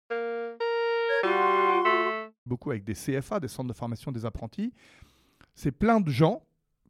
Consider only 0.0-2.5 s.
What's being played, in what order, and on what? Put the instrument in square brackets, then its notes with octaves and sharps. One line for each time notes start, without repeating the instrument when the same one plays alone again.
[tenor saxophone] A#3
A#4
[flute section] C#5 G#6
[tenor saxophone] G3 [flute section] F4 F#4 C6
[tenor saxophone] A3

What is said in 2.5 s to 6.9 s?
beaucoup avec des CFA, des centres de formation des apprentis, c'est plein de gens